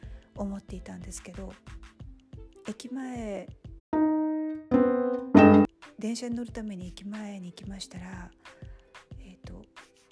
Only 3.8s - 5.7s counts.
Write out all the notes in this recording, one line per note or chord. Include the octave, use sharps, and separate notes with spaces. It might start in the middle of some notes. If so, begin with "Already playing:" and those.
D#4
B3 C4
G2 G#3 A4 D#5 G5 E7